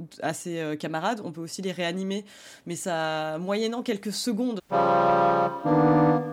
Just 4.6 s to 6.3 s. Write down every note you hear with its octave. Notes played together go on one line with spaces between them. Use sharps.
C#3 F3 G3
D#3 A#3 B3 D4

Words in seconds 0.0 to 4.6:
à ses euh, camarades. On peut aussi les réanimer, mais ça moyennant quelques secondes.